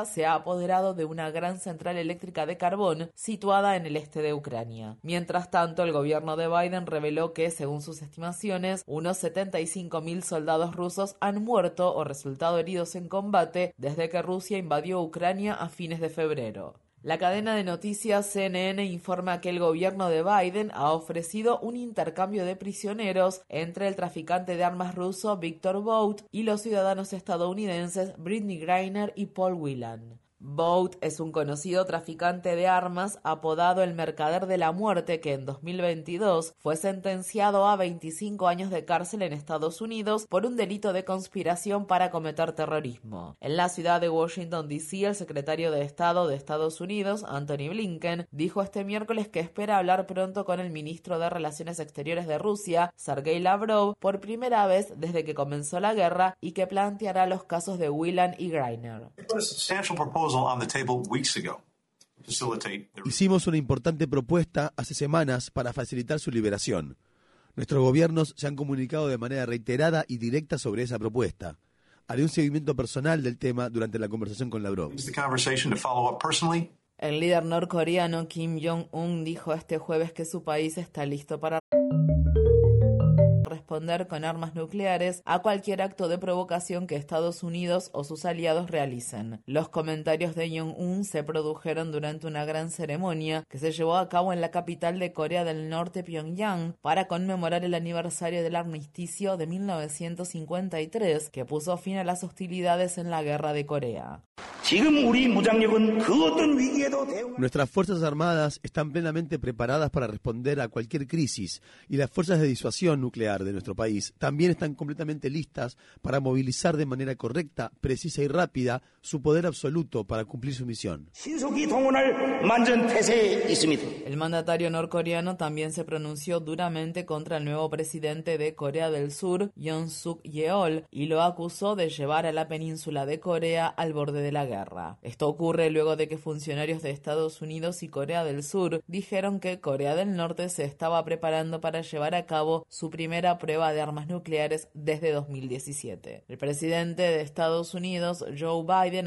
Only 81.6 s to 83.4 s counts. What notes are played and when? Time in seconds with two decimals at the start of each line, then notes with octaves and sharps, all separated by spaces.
81.72 C4 D5
81.91 D#3
82.09 D2
82.27 D2
82.36 A4
82.45 A2 A#4
82.64 A2
82.81 A3 C5
83.00 D#3
83.18 A2 D5